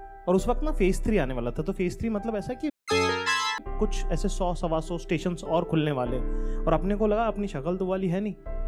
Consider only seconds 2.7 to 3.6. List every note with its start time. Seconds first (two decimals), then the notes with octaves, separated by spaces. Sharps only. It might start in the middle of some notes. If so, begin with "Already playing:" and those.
2.88 F#2 A4 G#5 D#6 E6 C7
3.09 A#4
3.26 A5 B5 C6 E6 G#6 B6